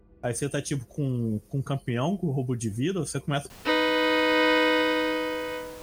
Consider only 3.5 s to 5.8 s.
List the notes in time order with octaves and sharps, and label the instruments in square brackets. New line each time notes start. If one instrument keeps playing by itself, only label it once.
[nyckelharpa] D#4 B4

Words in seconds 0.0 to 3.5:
Aí você tá tipo com, com um campeão, com roubo de vida, você começa a